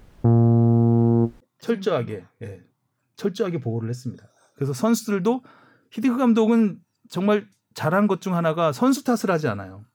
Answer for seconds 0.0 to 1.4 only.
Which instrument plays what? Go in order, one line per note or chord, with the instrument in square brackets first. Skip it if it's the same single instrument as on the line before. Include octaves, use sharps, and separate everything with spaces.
[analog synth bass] A#2